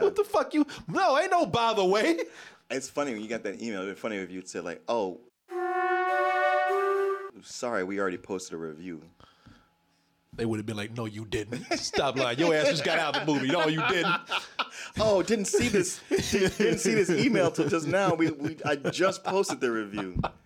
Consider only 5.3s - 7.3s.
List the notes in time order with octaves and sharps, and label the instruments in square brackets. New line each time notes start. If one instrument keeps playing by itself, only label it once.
[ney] F4 [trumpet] F#4
[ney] D5
G4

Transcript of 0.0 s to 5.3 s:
what the fuck you? No, ain't no by the way. It's funny when you got that email. It'd be funny if you'd say like, "Oh,